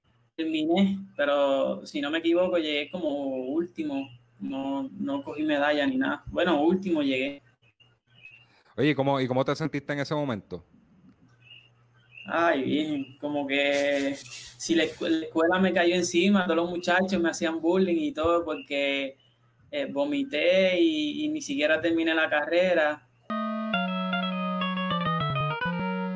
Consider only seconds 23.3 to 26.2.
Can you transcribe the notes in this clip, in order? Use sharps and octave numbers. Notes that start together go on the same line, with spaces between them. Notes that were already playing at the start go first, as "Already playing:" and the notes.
Already playing: A3 D#5
F#3 F5
E5
F5
E5
D#5
C#5
C#5
F3 D5
D5
E3 D#5
D3 E5
C#3
D3 D#5
A#4
F3 B4
A#4
F#3